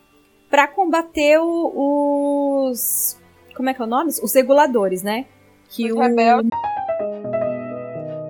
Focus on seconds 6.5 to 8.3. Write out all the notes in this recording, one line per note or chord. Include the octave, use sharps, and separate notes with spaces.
A#5
G#5
G5
E5
G#3 D#5
B2 D#5
E5
D#5
B2
B3
D#3